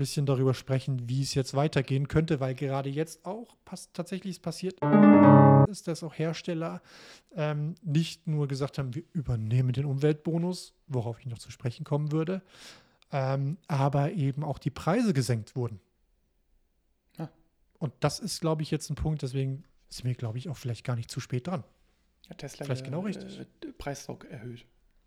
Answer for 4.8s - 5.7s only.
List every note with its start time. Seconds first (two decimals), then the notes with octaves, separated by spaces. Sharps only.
4.82 D3
4.92 G#3
5.02 D4
5.13 G#2
5.23 C#3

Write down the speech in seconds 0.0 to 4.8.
bisschen darüber sprechen, wie es jetzt weitergehen könnte, weil gerade jetzt auch tatsächlich passiert